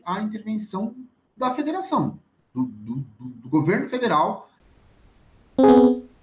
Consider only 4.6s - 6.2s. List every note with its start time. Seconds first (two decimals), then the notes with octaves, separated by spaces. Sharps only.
5.59 C4
5.63 G#4
5.68 B3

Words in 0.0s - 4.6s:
a intervenção da federação, do, do, do governo federal,